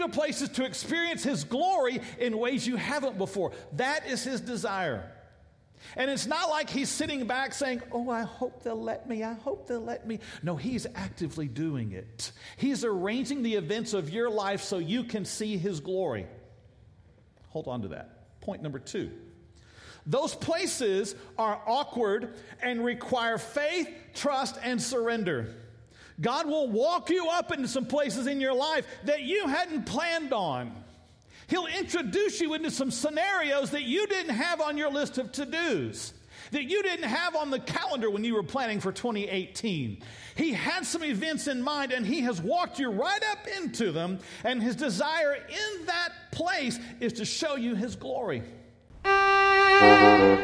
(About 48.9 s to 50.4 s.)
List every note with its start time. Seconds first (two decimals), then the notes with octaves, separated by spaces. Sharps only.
49.06 G4
49.80 G#2
49.99 G#2
50.17 G2